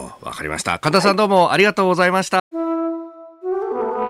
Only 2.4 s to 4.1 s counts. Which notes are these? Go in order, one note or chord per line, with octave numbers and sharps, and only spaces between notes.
E4
F#4
G4
A4
B3
A3
B3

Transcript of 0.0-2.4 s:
わかりました。神田さんどうもありがとうございました。